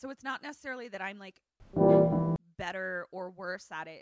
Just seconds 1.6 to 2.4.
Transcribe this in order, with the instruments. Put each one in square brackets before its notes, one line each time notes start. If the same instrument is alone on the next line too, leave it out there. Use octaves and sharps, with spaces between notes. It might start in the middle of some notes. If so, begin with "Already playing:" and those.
[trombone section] C2 A#2 G3 [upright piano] E3
[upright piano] E3